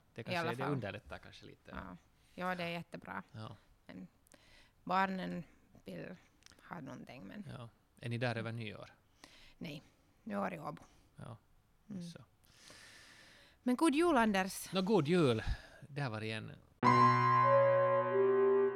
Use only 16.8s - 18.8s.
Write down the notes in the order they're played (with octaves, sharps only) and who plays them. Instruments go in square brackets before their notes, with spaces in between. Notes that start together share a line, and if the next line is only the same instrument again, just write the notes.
[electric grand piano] B2 B5 C6
[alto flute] C#5
G4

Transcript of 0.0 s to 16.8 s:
det, kanske, det underlättar kanske lite. Ja. ja, det är jättebra. Ja. Men barnen vill ha någonting. Men... Ja. Är ni där över nyår? Nej, nyår i Åbo. Ja, mm. så. Men god jul, Anders! Nå, god jul! Det har varit en